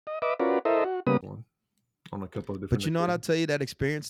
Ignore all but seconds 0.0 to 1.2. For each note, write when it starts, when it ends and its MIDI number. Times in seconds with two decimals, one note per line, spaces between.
0.07 0.19 75
0.22 0.34 71
0.22 0.34 75
0.22 0.34 76
0.22 0.34 86
0.40 0.59 61
0.40 0.59 65
0.40 0.59 66
0.40 0.59 70
0.40 0.59 71
0.40 0.59 74
0.65 0.84 64
0.65 0.84 69
0.65 0.84 70
0.65 0.84 72
0.65 0.84 75
0.65 0.84 76
0.84 1.00 66
1.07 1.17 49
1.07 1.17 55
1.07 1.17 58
1.07 1.17 59
1.07 1.17 71
1.07 1.17 87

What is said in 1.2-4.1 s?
one on a couple of different. But you know what I'll tell you that experience